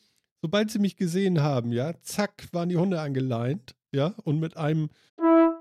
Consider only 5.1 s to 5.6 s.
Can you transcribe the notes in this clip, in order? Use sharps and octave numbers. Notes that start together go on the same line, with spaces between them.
E4